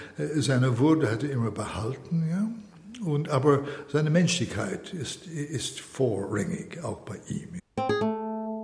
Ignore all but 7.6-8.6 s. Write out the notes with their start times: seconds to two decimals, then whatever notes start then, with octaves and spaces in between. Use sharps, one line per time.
7.77 C4
7.89 G#4
8.01 A3